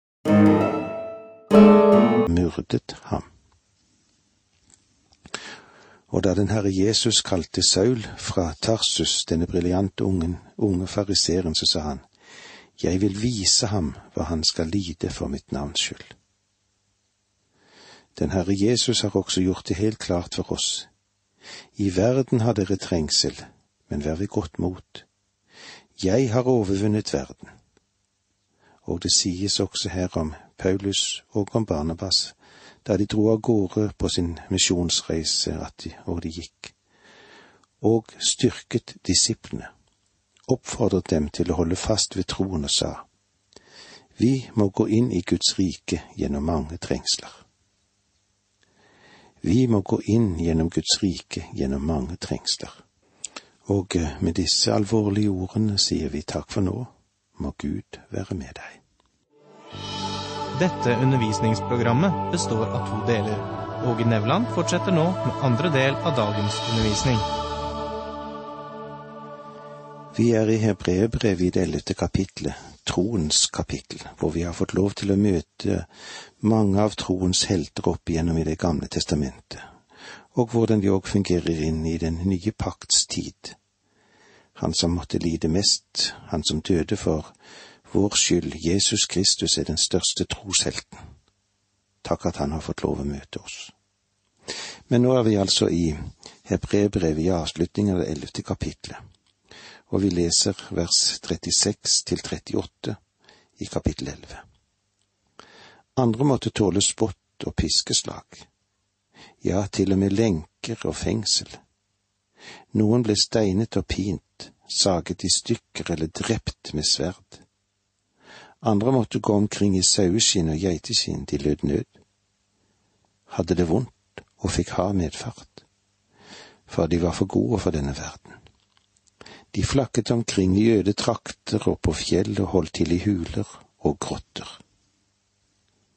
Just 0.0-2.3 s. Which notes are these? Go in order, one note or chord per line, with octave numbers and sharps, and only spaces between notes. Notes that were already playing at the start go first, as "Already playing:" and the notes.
G#2 D#3
F2
E5
G#3 A4 D5 E5
A#2 A3 B3